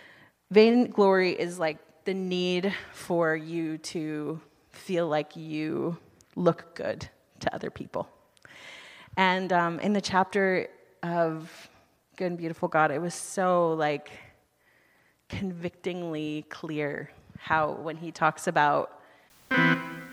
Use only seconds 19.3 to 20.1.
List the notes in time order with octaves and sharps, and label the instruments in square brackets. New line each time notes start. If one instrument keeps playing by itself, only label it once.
[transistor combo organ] C4
B3
E3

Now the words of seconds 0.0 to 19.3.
vainglory is like the need for you to feel like you look good to other people. And um, in the chapter of Good and Beautiful God, it was so like convictingly clear how when he talks about